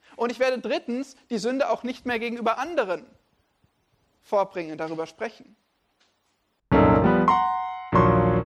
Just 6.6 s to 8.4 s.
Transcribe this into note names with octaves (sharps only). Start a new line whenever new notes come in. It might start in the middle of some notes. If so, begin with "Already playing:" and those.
C2 F#2 A#2 D#4 A4
F3 G3 B3
F#5 A#5 C6
A#1 D#2 F3 F#3 C6 C#6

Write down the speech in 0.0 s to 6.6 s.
Und ich werde drittens die Sünde auch nicht mehr gegenüber anderen vorbringen, darüber sprechen.